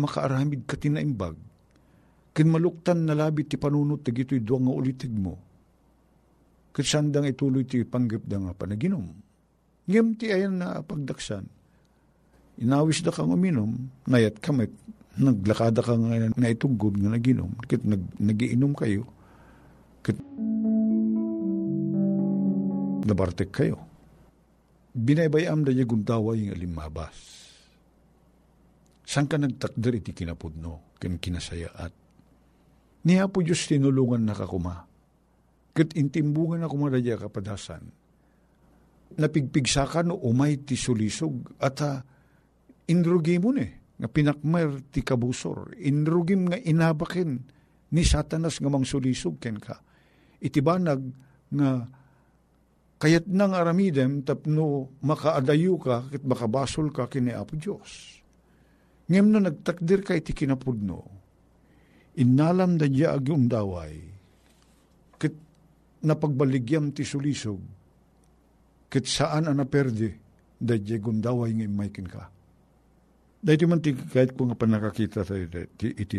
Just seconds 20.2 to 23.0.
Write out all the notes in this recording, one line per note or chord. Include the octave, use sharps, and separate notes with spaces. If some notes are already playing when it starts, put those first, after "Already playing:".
Already playing: C#4
A3
A3
E4
E4
G3
D3
G3
C#4
F#3
C#4